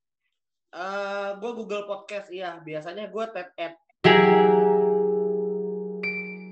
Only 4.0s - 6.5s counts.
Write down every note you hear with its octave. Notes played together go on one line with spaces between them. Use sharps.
F#3 E4 G4 G#4 A#4
D7